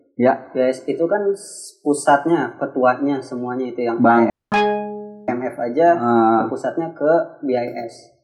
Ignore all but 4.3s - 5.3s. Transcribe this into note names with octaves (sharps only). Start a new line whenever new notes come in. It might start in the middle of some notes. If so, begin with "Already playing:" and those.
G#3 G#5